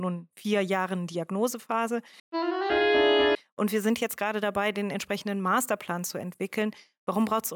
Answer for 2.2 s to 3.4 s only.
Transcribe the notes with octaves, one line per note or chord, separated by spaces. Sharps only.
E4
F4
F#4
G4
D#4 F4 G#4
D4 E4
D4 E4